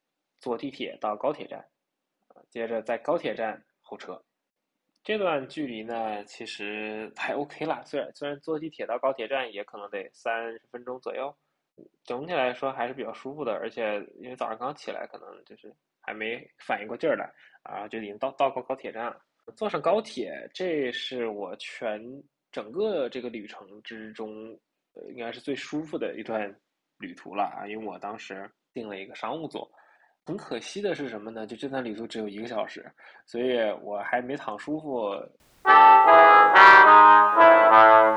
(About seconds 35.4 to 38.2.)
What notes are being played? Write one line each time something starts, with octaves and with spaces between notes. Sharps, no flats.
D#2 G4 A4
G#1 E3 E4 G#4
D#3 F#3 G3
G#3 D#4
G#1 A2 E4
A2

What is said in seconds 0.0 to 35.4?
坐地铁到高铁站，接着在高铁站候车。这段距离呢，其实还 OK 啦。虽然虽然坐地铁到高铁站也可能得三十分钟左右，整体来说还是比较舒服的。而且因为早上刚起来，可能就是还没反应过劲儿来，啊，就已经到到高高铁站了。坐上高铁，这是我全整个这个旅程之中，呃，应该是最舒服的一段旅途了啊！因为我当时订了一个商务座，很可惜的是什么呢？就这段旅途只有一个小时，所以我还没躺舒服